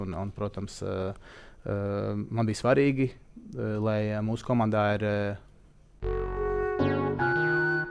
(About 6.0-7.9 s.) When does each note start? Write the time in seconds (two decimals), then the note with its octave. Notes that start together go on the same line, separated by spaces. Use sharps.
6.03 F#1 F#4 A4
6.36 G#4
6.79 G1 C#4
7.19 C3 F4 G#5 F6 F#6
7.36 D#3